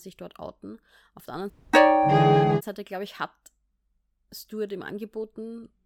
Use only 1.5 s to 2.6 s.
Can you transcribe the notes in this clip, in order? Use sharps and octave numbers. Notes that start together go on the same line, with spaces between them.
D#4 C#5 D5 G5
D3 E3 G#3 G#4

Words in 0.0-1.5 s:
sich dort outen. Auf der anderen